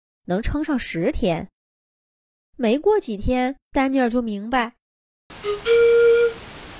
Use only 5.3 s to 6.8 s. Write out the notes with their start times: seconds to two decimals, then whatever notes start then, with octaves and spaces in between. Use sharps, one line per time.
5.44 G#4
5.66 A#4